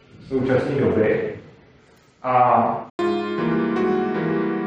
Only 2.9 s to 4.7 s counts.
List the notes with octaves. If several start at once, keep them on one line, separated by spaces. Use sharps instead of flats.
G#2 F4
E3 G3 A#3
G#2 F#4
E3 G3 A#3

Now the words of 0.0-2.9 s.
současné doby. A